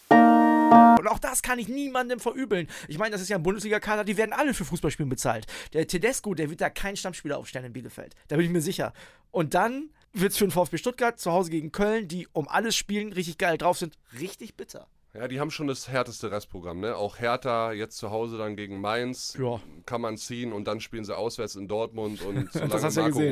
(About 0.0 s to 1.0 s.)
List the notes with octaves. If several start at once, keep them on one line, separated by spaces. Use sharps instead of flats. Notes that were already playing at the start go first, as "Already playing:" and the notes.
A#3 D#4 A#4 A#5
A#3 D#4